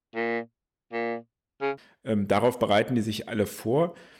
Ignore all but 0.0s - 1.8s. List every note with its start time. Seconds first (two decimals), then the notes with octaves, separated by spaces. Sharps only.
0.15 A#2
0.92 A#2
1.61 C#3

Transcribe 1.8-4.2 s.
Ähm, darauf bereiten die sich alle vor.